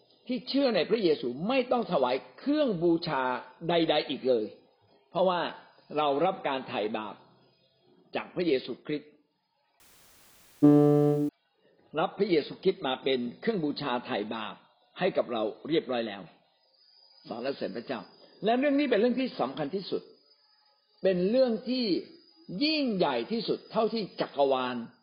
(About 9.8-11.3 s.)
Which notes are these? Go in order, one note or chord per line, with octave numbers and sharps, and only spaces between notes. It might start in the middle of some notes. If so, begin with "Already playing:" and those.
D3